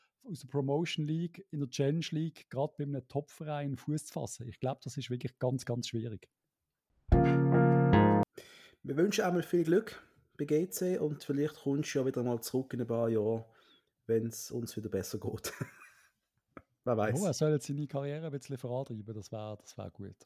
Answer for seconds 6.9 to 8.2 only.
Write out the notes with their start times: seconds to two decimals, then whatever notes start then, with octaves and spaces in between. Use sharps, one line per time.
7.12 C#3 F3 A#3 F4
7.52 F3 A#3 F4
7.93 G#2 F3 A#3 F4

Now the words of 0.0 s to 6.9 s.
aus der Promotion League in der Challenge League gerade bei einem Topverein Fuß zu fassen. Ich glaube, das ist wirklich ganz, ganz schwierig.